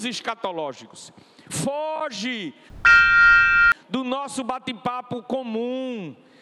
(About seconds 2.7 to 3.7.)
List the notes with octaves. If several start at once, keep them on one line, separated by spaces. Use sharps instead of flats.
F6 G6 A#6 D7 E7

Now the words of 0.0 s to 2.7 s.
escatológicos. Foge